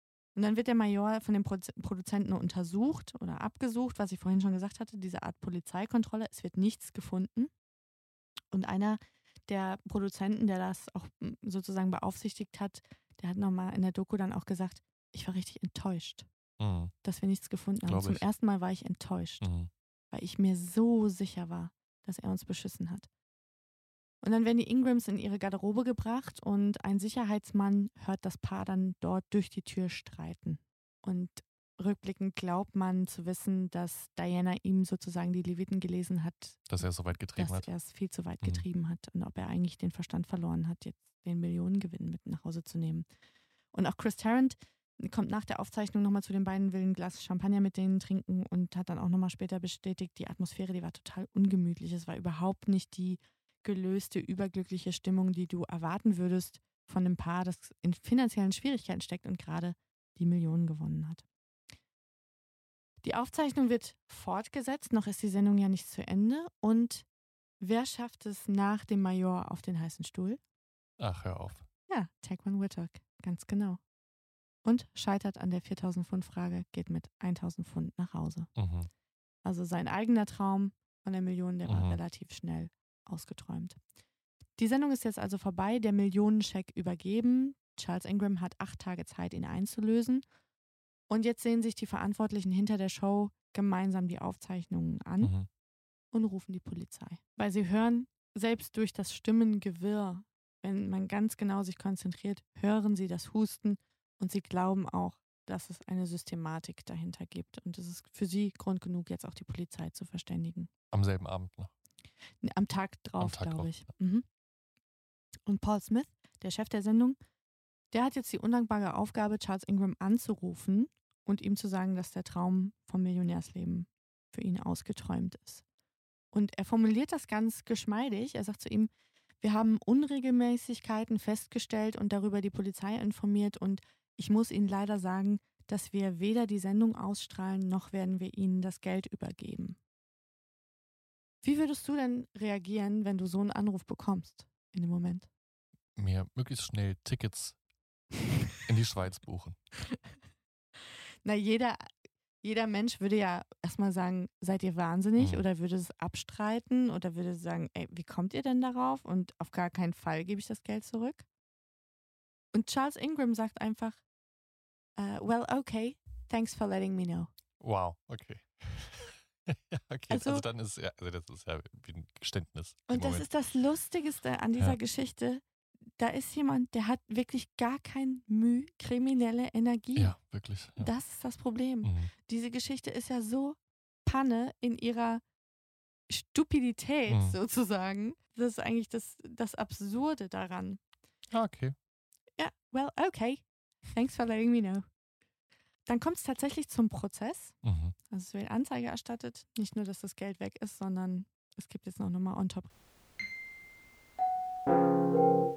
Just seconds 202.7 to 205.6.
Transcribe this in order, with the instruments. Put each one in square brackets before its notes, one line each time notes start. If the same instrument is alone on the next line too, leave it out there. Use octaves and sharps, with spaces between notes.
[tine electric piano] C7
[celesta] F#5
[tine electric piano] C#3 F3 [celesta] B4 C5 G5
[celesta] A#4 B4 G5